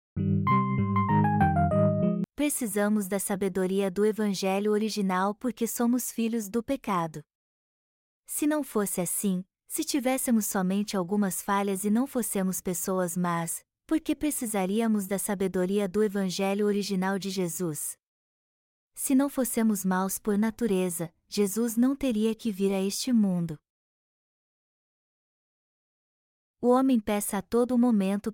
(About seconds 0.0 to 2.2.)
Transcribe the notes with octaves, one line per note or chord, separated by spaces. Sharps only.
G2 D#3 G3
C3 G3 C6
G#2 G3
C6
G#2 D#3 G#3 A#5
G#5
F2 D#3 G3 G5
F5
G#2 D#3 G3 D#5
F3 G#3